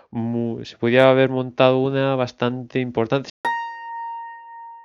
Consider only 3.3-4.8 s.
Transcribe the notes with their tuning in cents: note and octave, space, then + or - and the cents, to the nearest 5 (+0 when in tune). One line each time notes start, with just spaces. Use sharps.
A#5 -10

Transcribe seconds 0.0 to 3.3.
se podría haber montado una bastante importante.